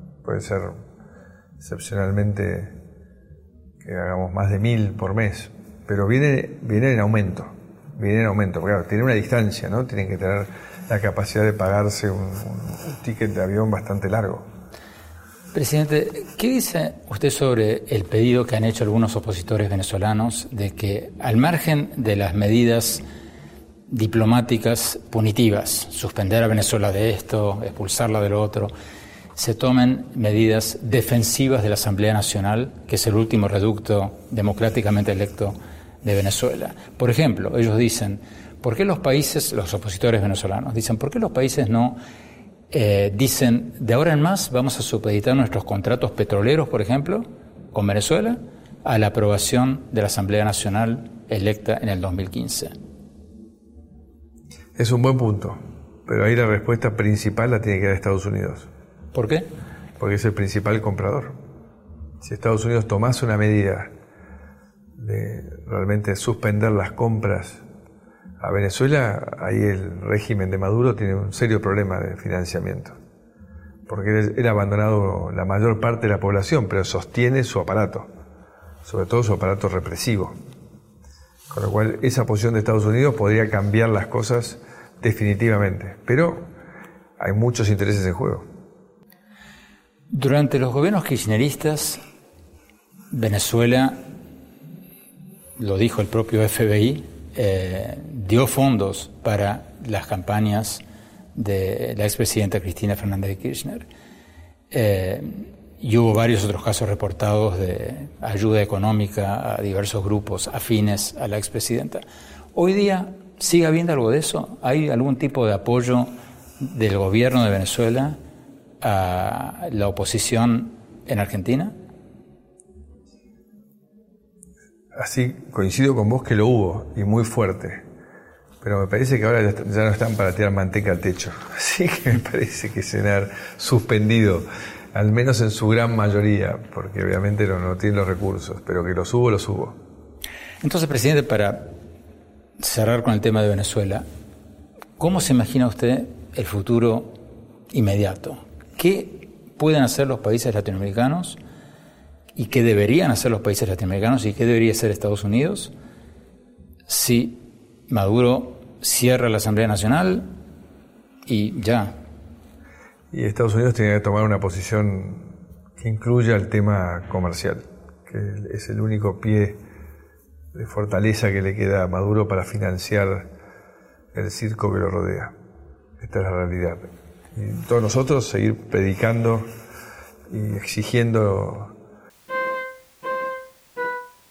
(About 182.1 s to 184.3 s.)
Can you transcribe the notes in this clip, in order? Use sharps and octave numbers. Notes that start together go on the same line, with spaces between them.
C5
C5
B4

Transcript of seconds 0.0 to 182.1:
Puede ser excepcionalmente que hagamos más de mil por mes, pero viene, viene en aumento, viene en aumento, porque claro, tiene una distancia, ¿no? Tienen que tener la capacidad de pagarse un, un- un ticket de avión bastante largo. Presidente, ¿qué dice usted sobre el pedido que han hecho algunos opositores venezolanos de que, al margen de las medidas diplomáticas punitivas, suspender a Venezuela de esto, expulsarla de lo otro, se tomen medidas defensivas de la Asamblea Nacional, que es el último reducto democráticamente electo de Venezuela? Por ejemplo, ellos dicen, ¿por qué los países, los opositores venezolanos, dicen, ¿por qué los países no eh, dicen, de ahora en más vamos a supeditar nuestros contratos petroleros, por ejemplo, con Venezuela, a la aprobación de la Asamblea Nacional electa en el 2015. Es un buen punto, pero ahí la respuesta principal la tiene que dar Estados Unidos, ¿Por qué? porque es el principal comprador. Si Estados Unidos tomase una medida de realmente suspender las compras a Venezuela, ahí el régimen de Maduro tiene un serio problema de financiamiento, porque él, ha abandonado la mayor parte de la población, pero sostiene su aparato, sobre todo su aparato represivo. Con lo cual, esa posición de Estados Unidos podría cambiar las cosas definitivamente. Pero hay muchos intereses en juego. Durante los gobiernos kirchneristas, Venezuela, lo dijo el propio FBI, eh, dio fondos para las campañas de la expresidenta Cristina Fernández de Kirchner. Eh, y hubo varios otros casos reportados de ayuda económica a diversos grupos afines a la expresidenta. Hoy día, ¿sigue habiendo algo de eso? ¿Hay algún tipo de apoyo del gobierno de Venezuela a la oposición en Argentina? Así coincido con vos que lo hubo y muy fuerte. Pero me parece que ahora ya, no están para tirar manteca al techo. Así que me parece que se han suspendido, al menos en su gran mayoría, porque obviamente no, no tienen los recursos, pero que los hubo, los hubo. Entonces, presidente, para cerrar con el tema de Venezuela, ¿cómo se imagina usted el futuro inmediato? ¿Qué pueden hacer los países latinoamericanos y qué deberían hacer los países latinoamericanos y qué debería hacer Estados Unidos si Maduro cierra la Asamblea Nacional y ya? Y Estados Unidos tiene que tomar una posición que incluya el tema comercial, que es el único pie de fortaleza que le queda a Maduro para financiar el circo que lo rodea. Esta es la realidad. Y todos nosotros seguir predicando y exigiendo